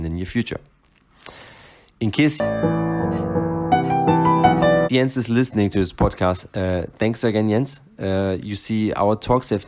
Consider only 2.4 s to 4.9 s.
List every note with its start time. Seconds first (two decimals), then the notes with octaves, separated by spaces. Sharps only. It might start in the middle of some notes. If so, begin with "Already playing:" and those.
Already playing: A1 D5
2.63 E3
3.00 F#1
3.35 E3
3.72 C3 F#5
3.90 G5
4.07 E3 A5
4.25 B5
4.44 B1 F#5
4.62 D5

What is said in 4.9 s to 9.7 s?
Jens is listening to this podcast, uh, thanks again, Jens. Uh, you see, our talks have